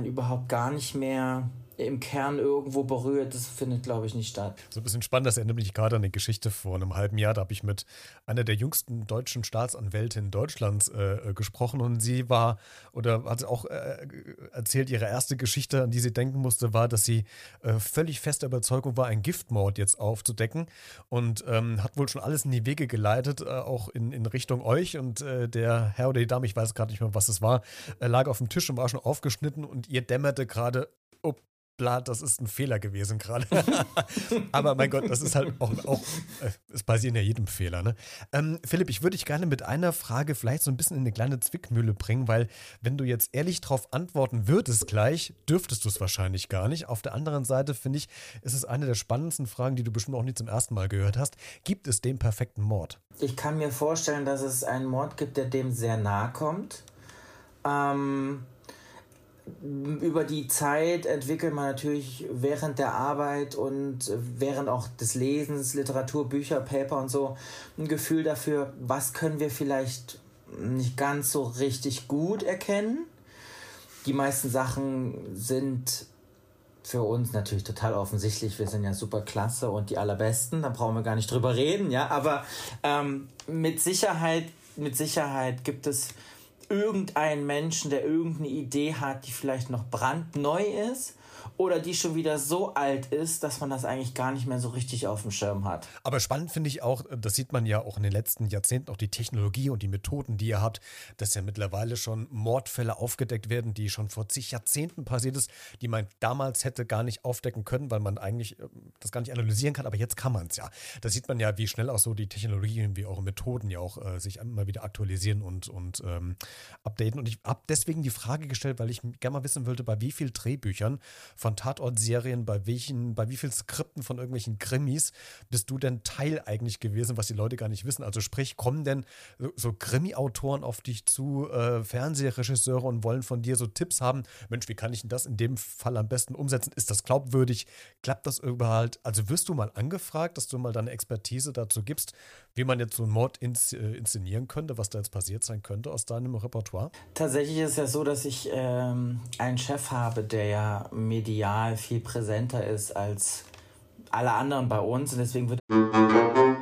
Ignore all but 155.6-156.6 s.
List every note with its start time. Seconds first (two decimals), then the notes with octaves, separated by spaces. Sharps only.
155.71 A2
155.93 A2
156.09 A2
156.13 A#2
156.35 C3